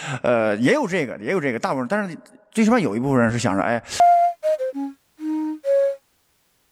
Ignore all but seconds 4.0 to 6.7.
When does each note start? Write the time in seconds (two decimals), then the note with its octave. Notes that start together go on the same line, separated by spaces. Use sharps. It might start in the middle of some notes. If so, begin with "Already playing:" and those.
Already playing: F5
4.43 D#5
4.59 C5
4.74 C#4
5.19 D#4
5.65 C#5